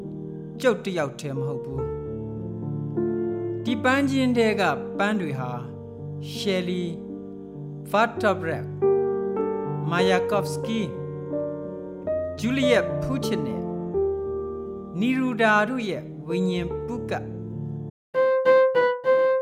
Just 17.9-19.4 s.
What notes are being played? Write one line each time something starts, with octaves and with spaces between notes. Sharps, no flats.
C5
C5
B4
C5